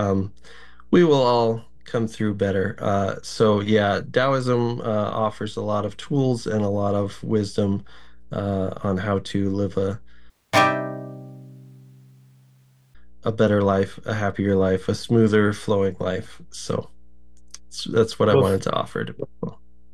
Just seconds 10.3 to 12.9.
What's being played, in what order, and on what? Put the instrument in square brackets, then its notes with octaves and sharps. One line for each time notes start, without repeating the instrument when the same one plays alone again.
[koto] C3 G3 D#4 G4 E5